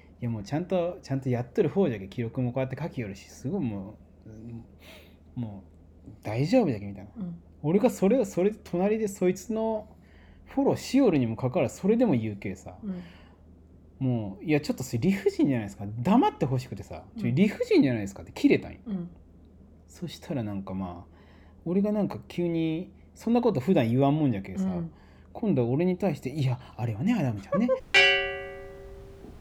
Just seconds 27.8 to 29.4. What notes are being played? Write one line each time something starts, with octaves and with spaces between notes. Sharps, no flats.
G4 C#5 F#5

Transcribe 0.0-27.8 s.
やもうちゃんとちゃんとやっとる方じゃけ記録もこうやって書きよるしすごいもううんもう大丈夫じゃけみたいな。うん。俺がそれをそれ隣でそいつのフォローしよるにもかかわらずそれでも言うけさ。うん。もういやちょっとそれ理不尽じゃないですか。黙ってほしくてさ。理不尽じゃないですかって切れたんよ、うん。そしたらなんかまあ俺がなんか急にそんなこと普段言わんもんじゃけどさ、うん。今度は俺に対して「いやあれはねアダムちゃんね。